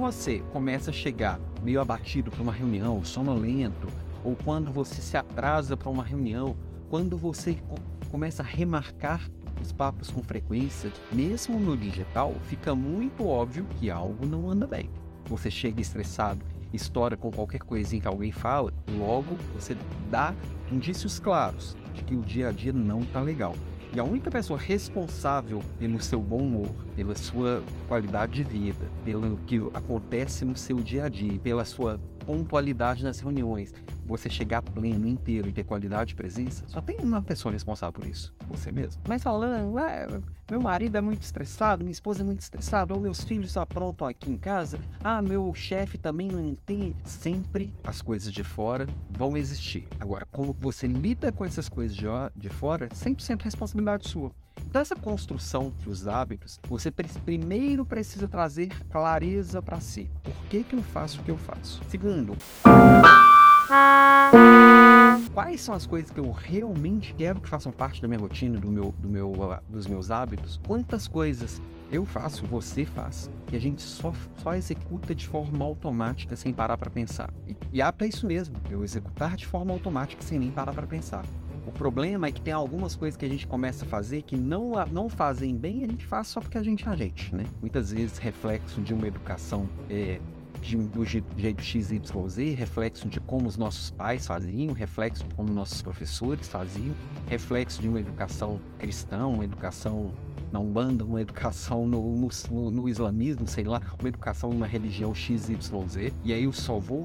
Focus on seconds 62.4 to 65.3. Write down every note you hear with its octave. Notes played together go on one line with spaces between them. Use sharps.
E1 C2 F5 D6
D6 E6 F#6 G6
C#4
A#3 B3 F4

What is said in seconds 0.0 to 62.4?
você começa a chegar meio abatido para uma reunião, sonolento, ou quando você se atrasa para uma reunião, quando você começa a remarcar os papos com frequência, mesmo no digital, fica muito óbvio que algo não anda bem. Você chega estressado, estoura com qualquer coisinha que alguém fala, logo você dá indícios claros de que o dia a dia não está legal. E a única pessoa responsável pelo seu bom humor, pela sua qualidade de vida, pelo que acontece no seu dia a dia, pela sua pontualidade nas reuniões, você chegar pleno, inteiro e ter qualidade de presença, só tem uma pessoa responsável por isso, você mesmo. Mas falando, ué, meu marido é muito estressado, minha esposa é muito estressada, ou meus filhos aprontam aqui em casa, ah, meu chefe também não entende. Sempre as coisas de fora vão existir. Agora, como você lida com essas coisas de, de fora, 100% responsabilidade sua. Dessa construção dos hábitos, você primeiro precisa trazer clareza para si. Por que, que eu faço o que eu faço? Segundo,